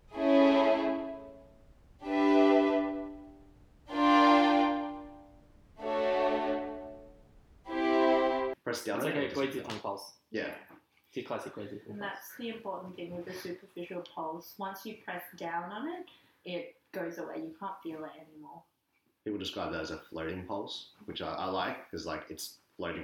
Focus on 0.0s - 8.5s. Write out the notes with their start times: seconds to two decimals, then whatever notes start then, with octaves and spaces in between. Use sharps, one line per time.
0.14 A3 C#4 E4 G#4
2.04 D4 G4 B4 E5
3.92 D4 F4 A#4 D5 G5
5.81 A3 D4 F#4 A4 C#5
7.70 C4 E4 G4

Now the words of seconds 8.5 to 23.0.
Press down. It's like it a and just- tongue pulse. Yeah, It's your classic weighted tongue and that's the important thing with the superficial pulse. Once you press down on it, it goes away. You can't feel it anymore. people describe that as a floating pulse, which I, I like because like it's floating